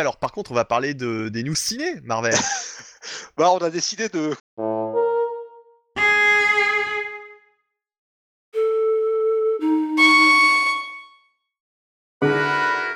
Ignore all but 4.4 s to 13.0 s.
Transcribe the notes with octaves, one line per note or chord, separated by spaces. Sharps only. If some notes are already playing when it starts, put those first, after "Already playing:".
A2
A#4
G#4
A4
D#4
C#6
D3 D#4 E4 F#4 G#4 A#4 B4 B5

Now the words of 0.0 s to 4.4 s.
Alors, par contre, on va parler de, des news ciné, Marvel. Bah, on a décidé de.